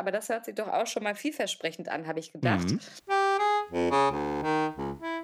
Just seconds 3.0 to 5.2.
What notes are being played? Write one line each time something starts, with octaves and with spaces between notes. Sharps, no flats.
G4
G#4
F2
C#3
D2
D#3
C#2
E4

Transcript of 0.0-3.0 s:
Aber das hört sich doch auch schon mal vielversprechend an, habe ich gedacht. Mhm.